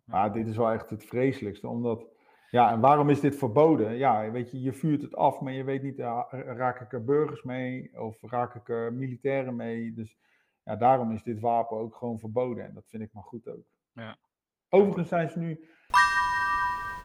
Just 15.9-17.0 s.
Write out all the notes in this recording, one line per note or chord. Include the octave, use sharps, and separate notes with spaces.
B5 D6 G6 A#6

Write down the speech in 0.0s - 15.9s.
Ja. Maar dit is wel echt het vreselijkste, omdat Ja, en waarom is dit verboden? Ja, weet je, je vuurt het af, maar je weet niet, raak ik er burgers mee of raak ik er militairen mee? Dus ja, daarom is dit wapen ook gewoon verboden en dat vind ik maar goed ook. Ja. Overigens zijn ze nu